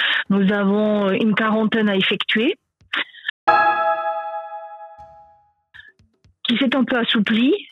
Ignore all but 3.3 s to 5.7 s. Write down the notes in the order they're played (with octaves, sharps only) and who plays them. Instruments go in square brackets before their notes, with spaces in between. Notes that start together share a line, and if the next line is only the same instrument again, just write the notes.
[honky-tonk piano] E5 G#5 D#6 E6 G#6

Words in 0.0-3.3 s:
nous avons une quarantaine à effectuer